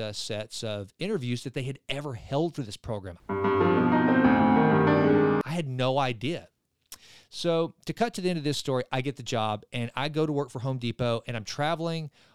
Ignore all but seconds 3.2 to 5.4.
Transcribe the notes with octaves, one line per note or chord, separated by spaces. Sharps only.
G2
G2
F3
B2
D#4
C4
D2
D2
D#3
G2
D4
G#3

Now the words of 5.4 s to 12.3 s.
I had no idea. So, to cut to the end of this story, I get the job and I go to work for Home Depot and I'm traveling